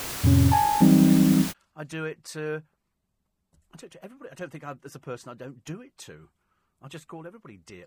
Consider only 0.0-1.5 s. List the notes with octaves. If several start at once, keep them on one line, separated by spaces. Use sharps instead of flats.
F2 A2 C3 C#4
G#5 A5
E3 F#3 G3 C4 D#4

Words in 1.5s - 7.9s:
I do it to. I do it to everybody. I don't think I, there's a person I don't do it to. I just call everybody dear.